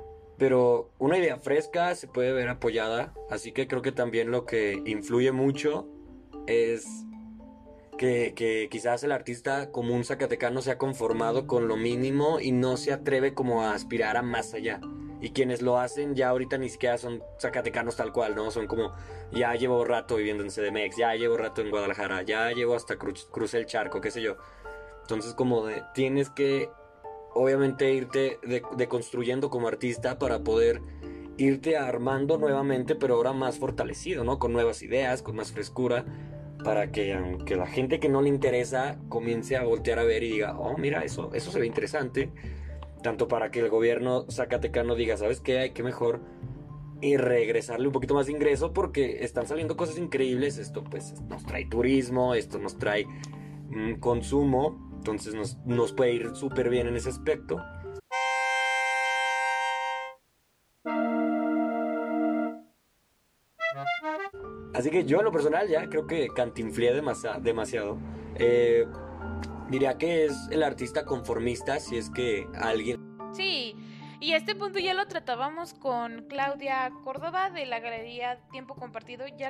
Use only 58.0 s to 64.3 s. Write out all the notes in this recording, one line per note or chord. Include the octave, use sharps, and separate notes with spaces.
C5 G5 A#5
A#3 D#4 E5 F5
E5
C#3
F5
D#4
G4